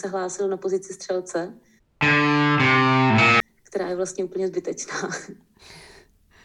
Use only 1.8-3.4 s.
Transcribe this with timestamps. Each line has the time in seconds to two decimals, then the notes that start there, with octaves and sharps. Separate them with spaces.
2.02 D3
2.60 C3
3.10 A2
3.18 A#2